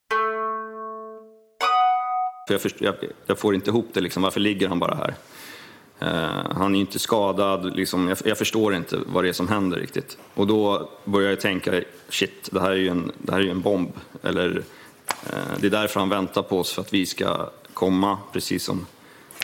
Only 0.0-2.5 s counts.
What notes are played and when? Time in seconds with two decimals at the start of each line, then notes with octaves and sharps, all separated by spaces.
0.11 A3
1.61 F#5 B5 D6 D#6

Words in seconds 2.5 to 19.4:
För jag, först, jag, jag, får inte ihop det, liksom. varför ligger han bara här? Eh, han är ju inte skadad, liksom, jag, jag, förstår inte vad det är som händer riktigt. Och då börjar jag tänka, shit, det här är ju en, det här är en bomb. Eller, eh, det är därför han väntar på oss, för att vi ska komma, precis som